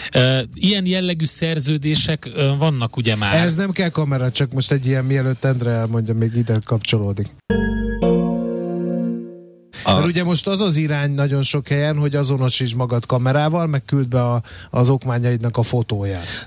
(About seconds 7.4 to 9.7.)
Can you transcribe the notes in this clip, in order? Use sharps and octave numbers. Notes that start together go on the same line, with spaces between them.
G1 G3 A3 A#4 G#6
F3 A#3 F4 A#4 C5 C#5